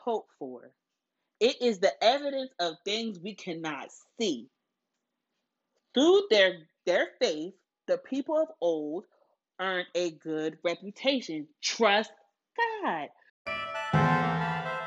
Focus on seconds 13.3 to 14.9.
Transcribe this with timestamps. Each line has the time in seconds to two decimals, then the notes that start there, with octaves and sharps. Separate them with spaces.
13.47 D5 E5 D7
13.75 E5 A5 F#6
13.93 E2 F4 A4 C5
14.21 A#3
14.40 F5 A5 B5
14.65 C5 E5